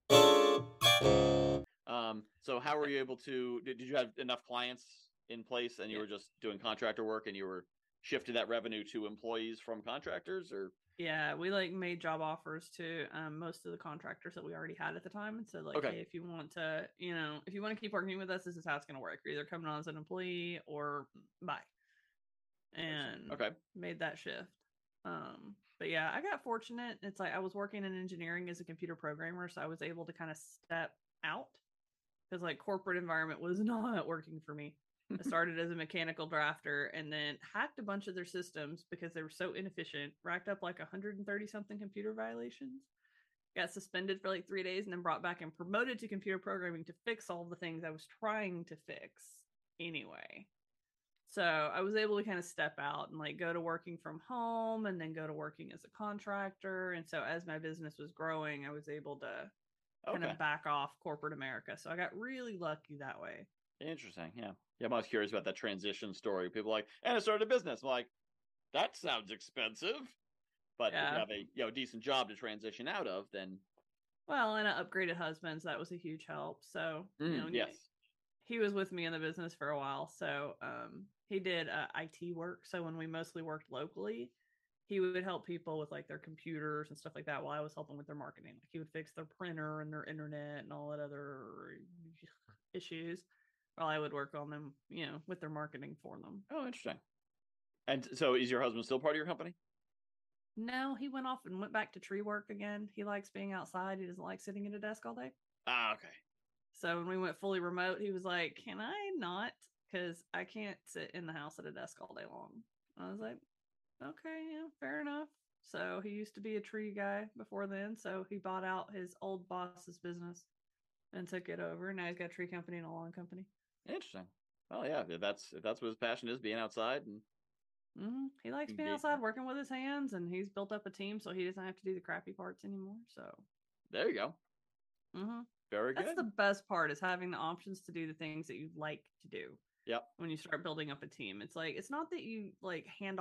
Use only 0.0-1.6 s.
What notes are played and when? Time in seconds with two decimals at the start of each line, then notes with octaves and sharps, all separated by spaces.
0.10 G#3 C#4 D4 F4 A4 C#5
0.81 D5 F5 G5 G#5 C#6 D#6
1.01 C#2 G#2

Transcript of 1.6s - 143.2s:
Um, so how were you able to? Did, did you have enough clients in place, and you yeah. were just doing contractor work, and you were shifting that revenue to employees from contractors, or? Yeah, we like made job offers to um, most of the contractors that we already had at the time, and so like, okay. hey, if you want to, you know, if you want to keep working with us, this is how it's going to work. You're either coming on as an employee or bye. and Okay. made that shift. Um, but yeah, I got fortunate. It's like I was working in engineering as a computer programmer, so I was able to kind of step out because like corporate environment was not working for me. I started as a mechanical drafter and then hacked a bunch of their systems because they were so inefficient, racked up like 130 something computer violations. Got suspended for like three days and then brought back and promoted to computer programming to fix all the things I was trying to fix anyway. So I was able to kind of step out and like go to working from home and then go to working as a contractor. And so as my business was growing, I was able to kind Okay. of back off corporate America. So I got really lucky that way. Interesting. Yeah. Yeah. I'm always curious about that transition story. People are like, and I started a business. I'm like, that sounds expensive. But if you have a you know decent job to transition out of, then Well, and I upgraded husbands. That was a huge help. So, you Mm, know, yes. he was with me in the business for a while. So, um, he did uh, IT work. So when we mostly worked locally, he would help people with like their computers and stuff like that while I was helping with their marketing. Like he would fix their printer and their internet and all that other issues while I would work on them, you know, with their marketing for them. Oh, interesting. And so, is your husband still part of your company? No, he went off and went back to tree work again. He likes being outside. He doesn't like sitting at a desk all day. Ah, okay. So when we went fully remote, he was like, "Can I not? Because I can't sit in the house at a desk all day long." I was like, "Okay, yeah, fair enough." So he used to be a tree guy before then, so he bought out his old boss's business and took it over. Now he's got a tree company and a lawn company. Interesting. Well, yeah. If that's if that's what his passion is, being outside, and hmm He likes being outside, working with his hands, and he's built up a team, so he doesn't have to do the crappy parts anymore. So, there you go. hmm Very That's the best part is having the options to do the things that you like to do. Yep. When you start building up a team, it's like it's not that you like hand